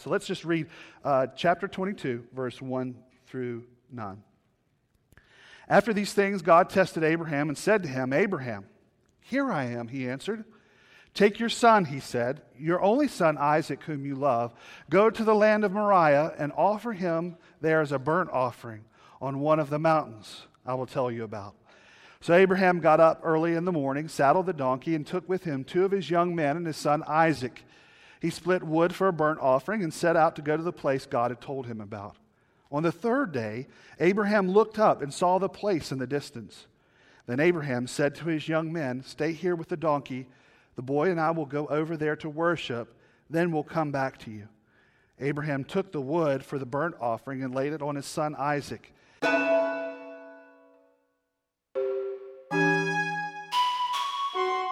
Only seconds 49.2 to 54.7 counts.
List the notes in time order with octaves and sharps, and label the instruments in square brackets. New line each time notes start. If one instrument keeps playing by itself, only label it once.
[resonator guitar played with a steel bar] C#4 B4 E5 A5
[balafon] G4 C5
[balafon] E3 D4 G4 [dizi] G#5
[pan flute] B5
C#6
[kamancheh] F#4 C6